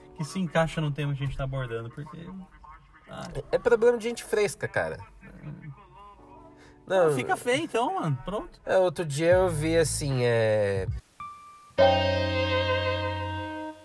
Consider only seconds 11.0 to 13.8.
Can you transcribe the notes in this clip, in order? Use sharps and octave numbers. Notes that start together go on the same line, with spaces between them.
D6
F#2 D#4 C5 C#5 E5 G5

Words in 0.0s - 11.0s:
que se encaixa no tema que a gente tá abordando, porque ah, É problema de gente fresca, cara. Não, fica feio então, mano. Pronto. É, outro dia eu vi assim, é.